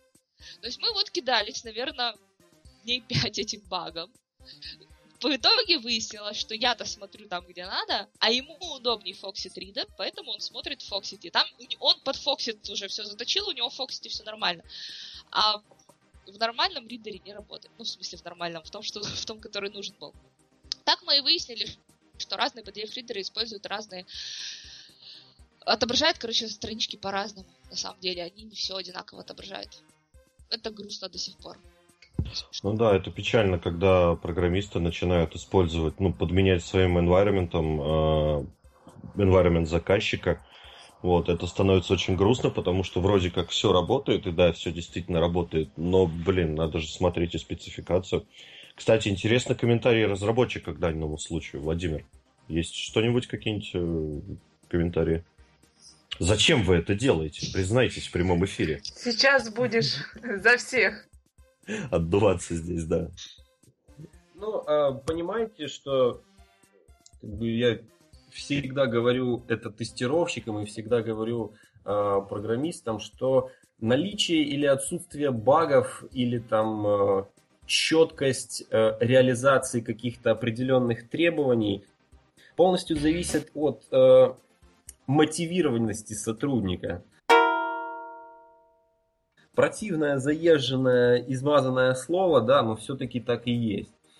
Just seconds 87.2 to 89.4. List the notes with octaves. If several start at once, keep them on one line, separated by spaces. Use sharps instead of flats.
E4 F#4 A#4